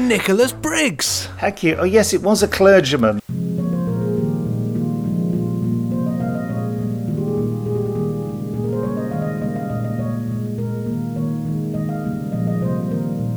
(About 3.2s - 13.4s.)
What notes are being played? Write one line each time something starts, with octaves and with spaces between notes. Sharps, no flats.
C3 F3 G#3
C#3 F3 A#3 C#5
C5
A#2 G#3 A#4
G#4
D#3 G3 A#3 G4
A#2 G#3
D#3 G3 A#3 F4
C#3 F3 G#3
A#2 G3 A#3 F4
A#2 G3 A#3
C3 F3 A#3 C5
D#5
C3 G3 A#3 F5
D#5
A#2 G#3 C#5
A#2 G3 A#3
D#3 G#3 F4
G4
G#4
A#2 G3 A#3
A#2 G#3 G#4
G4
G4
D#3 G3 A#3 G#4
C#3 G#3
A#2 G3 A#3 G#4
A#4
C5
C#3 G3 A#3 C#5
D#5
D#3 G#3 F5
D#5
C#3 G3 A#3 D#5
F5
A#2 G#3 D#5
D#5
A#2 G#3 C#5
A#2 G#3
A#2 G#3 A#4
D#3 A#3
D#3 A#3 C#5
D#3 G#3
D#3 G#3 D#5
F5
C#3 G3 A#3
A#2 F3 G#3 D#5
D#5
C3 G3 A#3 C5
D#3 G3 A#3 A#4
A#2